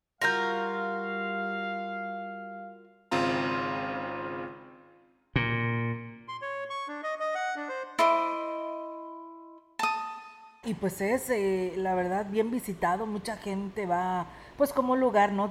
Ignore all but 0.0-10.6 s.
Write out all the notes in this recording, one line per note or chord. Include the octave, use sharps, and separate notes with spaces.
G3 F4 F#4 A#4 F5 G6 A#6
G#1 C#3 C4 F4 A#5
A#2
C6
C#5
C#6
D4
D#5
D#5
F#5
D4
C5
E4 C5 D#5 D6
A5 D#6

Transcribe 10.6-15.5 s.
Y pues es, eh, la verdad, bien visitado, mucha gente va, pues como lugar, ¿no?